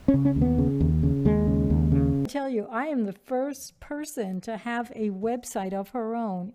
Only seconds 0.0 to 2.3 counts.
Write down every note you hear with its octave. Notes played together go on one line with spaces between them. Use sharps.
C#4
C#3
C#4
D#2
B3
C#3
D#2
C#3
D#2 G#3
C#3
D#2
C#3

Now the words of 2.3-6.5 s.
tell you, I am the first person to have a website of her own